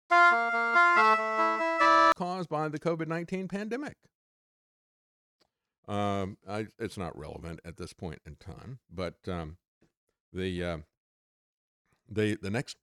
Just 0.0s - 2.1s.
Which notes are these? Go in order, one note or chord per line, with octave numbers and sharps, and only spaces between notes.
F4 F5
A#3
A#3
F4
A3 E5
A3
E4
E4
E4 D5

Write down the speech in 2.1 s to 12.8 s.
caused by the COVID nineteen pandemic. Um, I, it's not relevant at this point in time, but um, the uh, they the next